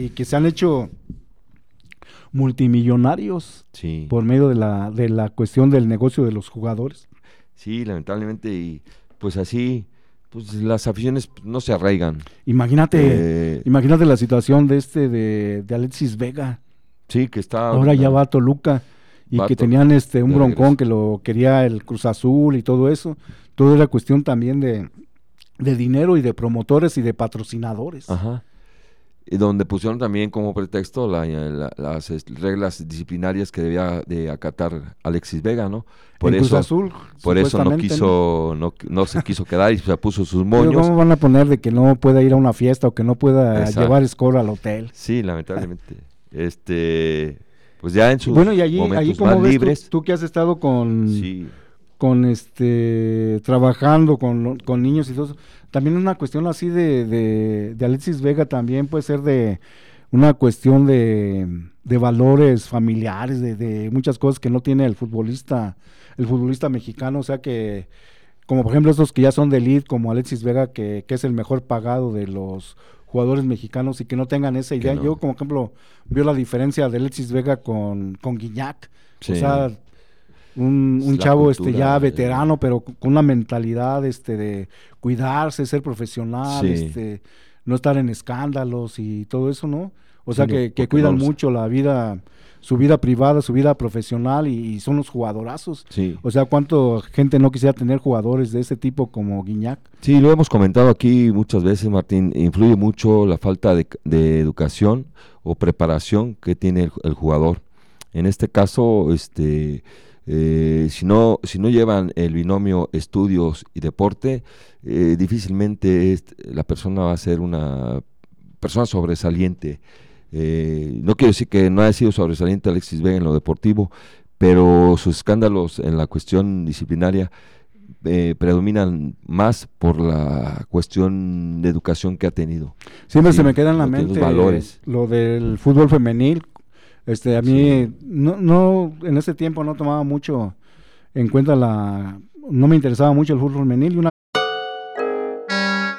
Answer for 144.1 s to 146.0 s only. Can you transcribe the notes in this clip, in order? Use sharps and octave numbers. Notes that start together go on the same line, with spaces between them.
A4 C5 F#5 D6
G#2 C4 G#4 A#4 D5 F5
G3 C#4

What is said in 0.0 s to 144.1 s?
de, y que se han hecho multimillonarios Sí, por medio de la, de la cuestión del negocio de los jugadores. Sí, lamentablemente. Y pues así, pues las aficiones no se arraigan. Imagínate, Eh, imagínate la situación de este de, de Alexis Vega. sí, que está. Ahora ya va a Toluca y Va que tenían este un broncón regreso. que lo quería el Cruz Azul y todo eso. Todo era cuestión también de, de dinero y de promotores y de patrocinadores. Ajá. Y donde pusieron también como pretexto la- la- las reglas disciplinarias que debía de acatar Alexis Vega, ¿no? Por En eso, Azul, por eso no quiso, no, no se quiso quedar y se puso sus moños. ¿Cómo van a poner de que no pueda ir a una fiesta o que no pueda Exacto. llevar score al hotel? Sí, lamentablemente. este, pues ya en sus Bueno, y allí, momentos allí más ves tú- libres. tú, que has estado con, Sí, con este trabajando con, con niños y todo eso, también una cuestión así de, de, de Alexis Vega también puede ser de una cuestión de, de valores familiares, de, de muchas cosas que no tiene el futbolista, el futbolista mexicano, o sea que como por ejemplo estos que ya son de elite, como Alexis Vega, que, que es el mejor pagado de los jugadores mexicanos y que no tengan esa idea. no. Yo, como ejemplo, veo la diferencia de Alexis Vega con, con Guiñac. Sí. O sea, un, un chavo este ya eh. veterano, pero con una mentalidad este de cuidarse, ser profesional, Sí. este no estar en escándalos y todo eso, ¿no? O sea Sí, que, que cuidan mucho la vida, su vida privada, su vida profesional y, y son los jugadorazos. sí. O sea, cuánto gente no quisiera tener jugadores de ese tipo como Guiñac. Sí, lo hemos comentado aquí muchas veces, Martín. Influye mucho la falta de, de educación o preparación que tiene el, el jugador. En este caso, este, eh, si no si no llevan el binomio estudios y deporte, eh, difícilmente es- la persona va a ser una persona sobresaliente. Eh, no quiero decir que no haya sido sobresaliente Alexis Vega en lo deportivo, pero sus escándalos en la cuestión disciplinaria eh, predominan más por la cuestión de educación que ha tenido. Siempre Sí, se me queda en la mente valores. lo del fútbol femenil. Este, a mí no, no, en ese tiempo no tomaba mucho en cuenta la, no me interesaba mucho el fútbol femenil y una